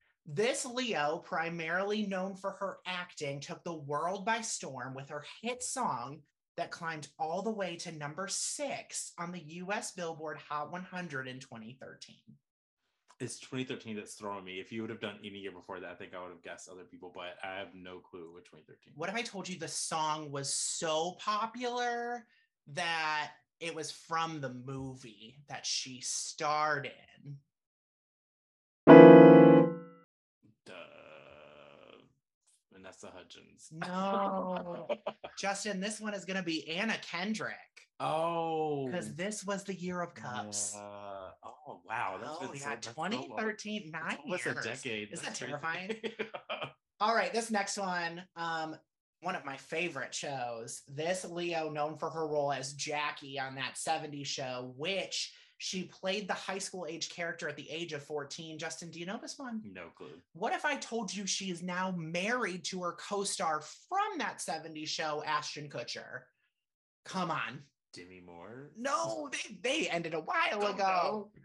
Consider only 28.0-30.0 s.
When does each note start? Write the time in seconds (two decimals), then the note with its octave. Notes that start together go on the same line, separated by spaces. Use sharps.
28.87 D#3 F3 A#3 C#4 E4 B4